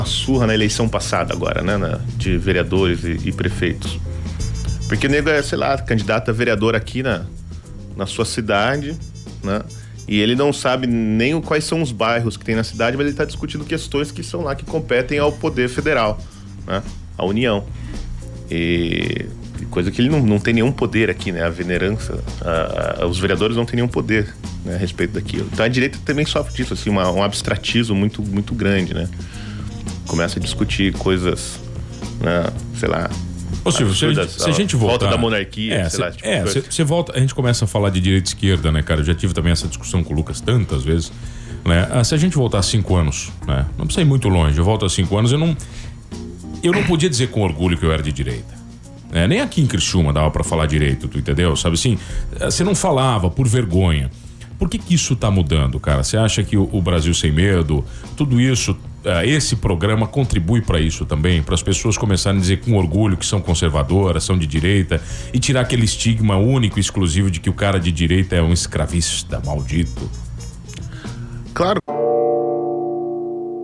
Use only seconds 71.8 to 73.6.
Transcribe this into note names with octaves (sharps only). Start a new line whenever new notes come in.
A#2 D3 F#4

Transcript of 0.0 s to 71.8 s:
surra na eleição passada agora, né? Na, de vereadores e, e, prefeitos? Porque o nego é, sei lá, candidato a vereador aqui na, na sua cidade, né? E ele não sabe nem quais são os bairros que tem na cidade, mas ele está discutindo questões que são lá que competem ao poder federal, né? A União. E coisa que ele não, não tem nenhum poder aqui, né? A venerança, a, a, os vereadores não têm nenhum poder né, a respeito daquilo. Então a direita também sofre disso, assim, uma, um abstratismo muito, muito grande, né? Começa a discutir coisas, né, sei lá. Ô Silvio, se, a gente, se a gente voltar... Volta da monarquia, é, sei lá. Tipo é, você volta, a gente começa a falar de direita e esquerda, né, cara? Eu já tive também essa discussão com o Lucas tantas vezes, né? Ah, se a gente voltar cinco anos, né? Não precisa ir muito longe, eu volto a cinco anos, eu não... Eu não podia dizer com orgulho que eu era de direita. É, nem aqui em Criciúma dava para falar direito, tu entendeu? Sabe assim, é, você não falava por vergonha. Por que, que isso tá mudando, cara? Você acha que o, o, Brasil Sem Medo, tudo isso, uh, esse programa contribui para isso também? Para as pessoas começarem a dizer com orgulho que são conservadoras, são de direita e tirar aquele estigma único e exclusivo de que o cara de direita é um escravista maldito? Claro,